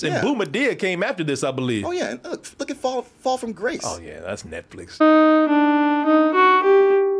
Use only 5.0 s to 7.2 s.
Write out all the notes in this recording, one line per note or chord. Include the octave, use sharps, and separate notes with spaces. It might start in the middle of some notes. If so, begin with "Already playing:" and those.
Already playing: D#4
D4
D#4
F#4
G4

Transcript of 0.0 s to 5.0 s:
And Yeah. Boo Madea came after this, I believe. Oh yeah, and look, look at Fall Fall from Grace. Oh yeah, that's Netflix.